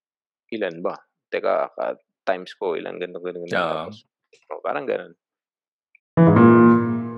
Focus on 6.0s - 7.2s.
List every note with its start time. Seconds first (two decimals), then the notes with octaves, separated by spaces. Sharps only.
6.17 E3
6.27 G#2
6.36 A#2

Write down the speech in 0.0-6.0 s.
ilan ba? Teka, ka, times ko, ilan ganito, ganito, ganito. Oo. Tapos, oh, parang ganun.